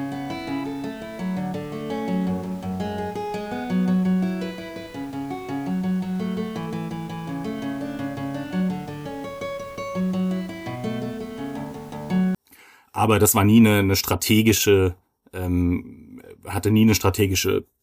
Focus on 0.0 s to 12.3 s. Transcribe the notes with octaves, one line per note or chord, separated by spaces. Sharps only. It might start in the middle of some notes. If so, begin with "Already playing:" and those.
Already playing: C#3
B3
E4
C#3
A4
A3
E4
F#3
D3
D3
A3
C#4
F#3
F#2
F#2
F#2
G#3
G#4
G#4
G#3
B3
F#3
F#3
F#3
E4
B4
E4
B4
C#3
C#3
F#4
C#3
F#3
F#3
F#3
A3
A3
E3
E3
E3
E3
C#3
A3
C#3
D4
C#3
C#3
D4
F#3
D3
D3
C#4
C#5
C#5
C#5
C#5
F#3
F#3
E4
E4
B2
A3
A3
A3
C#3
D2
D2
D2
F#3